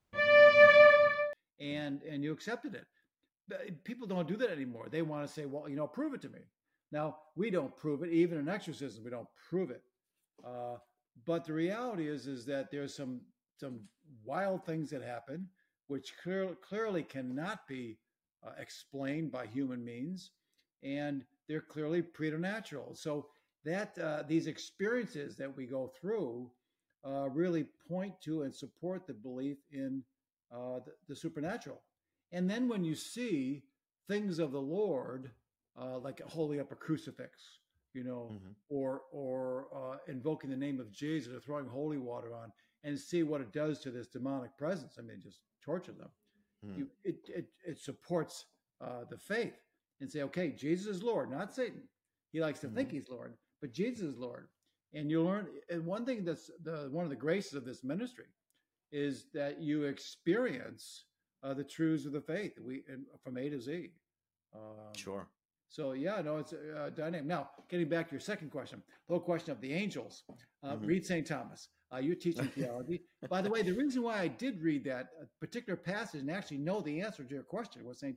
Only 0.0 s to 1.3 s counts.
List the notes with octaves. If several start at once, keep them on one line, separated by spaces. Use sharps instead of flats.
D5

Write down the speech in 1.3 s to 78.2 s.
hmm. and and you accepted it. But people don't do that anymore. They want to say, well, you know, prove it to me. Now, we don't prove it. Even in exorcism, we don't prove it. Uh, but the reality is, is that there's some some wild things that happen, which clear, clearly cannot be uh, explained by human means, and they're clearly preternatural. So that uh, these experiences that we go through uh, really point to and support the belief in uh, the, the supernatural. And then when you see things of the Lord uh, like holding up a crucifix, you know, mm-hmm. or or uh, invoking the name of Jesus or throwing holy water on, and see what it does to this demonic presence. I mean, just torture them. Mm. You, it, it it supports uh, the faith and say, okay, Jesus is Lord, not Satan. He likes to mm-hmm. think he's Lord, but Jesus is Lord. And you learn. And one thing that's the one of the graces of this ministry is that you experience uh, the truths of the faith. We from A to Z. Um, sure. So yeah, no, it's uh, dynamic. Now, getting back to your second question, the whole question of the angels. Uh, mm-hmm. Read St. Thomas. Uh, you're teaching theology. By the way, the reason why I did read that uh, particular passage and actually know the answer to your question, what St.